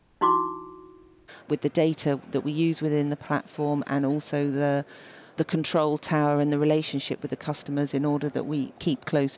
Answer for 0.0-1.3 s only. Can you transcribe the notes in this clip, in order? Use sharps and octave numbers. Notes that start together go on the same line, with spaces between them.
D#4 E4 F#4 C6 D6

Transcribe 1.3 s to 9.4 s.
with the data that we use within the platform and also the the control tower and the relationship with the customers in order that we keep close